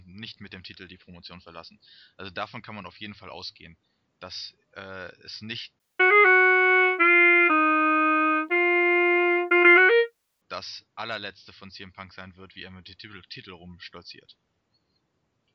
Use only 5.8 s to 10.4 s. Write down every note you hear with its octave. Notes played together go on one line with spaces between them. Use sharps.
F#4
G#4
F#4
F4
D#4
F4
F4
F4
F#4
A#4